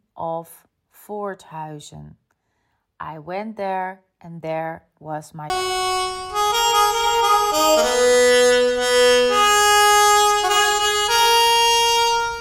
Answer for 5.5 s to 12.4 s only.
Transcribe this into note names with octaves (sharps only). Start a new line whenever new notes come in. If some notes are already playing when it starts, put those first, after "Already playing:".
Already playing: F#4
G#4
A#4
G#4
A#4
G#4
D#4
A#3
B3
B3
G#4
F#4
G#4
G#4
A#4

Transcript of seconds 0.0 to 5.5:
of Voorthuizen. I went there and there was my